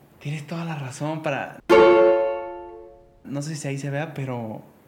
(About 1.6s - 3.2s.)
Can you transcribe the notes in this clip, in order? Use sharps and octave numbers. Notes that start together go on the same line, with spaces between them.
F4 A4 C#5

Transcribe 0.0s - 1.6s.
Tienes toda la razón para.